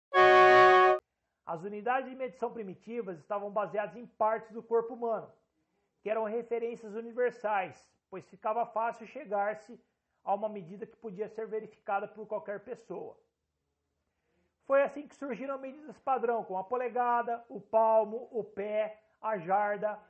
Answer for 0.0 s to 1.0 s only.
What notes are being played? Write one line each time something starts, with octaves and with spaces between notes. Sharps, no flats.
F#4 C#5 D#5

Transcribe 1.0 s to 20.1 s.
as unidades de medição primitivas estavam baseadas em partes do corpo humano, que eram referências universais, pois ficava fácil chegar-se a uma medida que podia ser verificada por qualquer pessoa. Foi assim que surgiram medidas padrão, como a polegada, o palmo, o pé, a jarda,